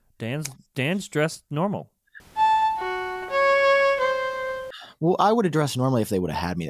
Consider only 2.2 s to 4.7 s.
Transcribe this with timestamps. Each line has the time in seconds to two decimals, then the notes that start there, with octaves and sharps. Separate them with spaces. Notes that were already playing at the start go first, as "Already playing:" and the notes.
2.37 A5
2.78 F#4
3.30 C#5
4.00 C5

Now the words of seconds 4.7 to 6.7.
Well, I would have dressed normally if they would have had me.